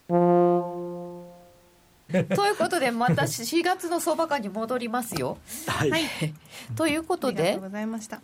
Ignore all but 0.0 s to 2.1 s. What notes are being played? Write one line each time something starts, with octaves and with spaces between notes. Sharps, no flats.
F3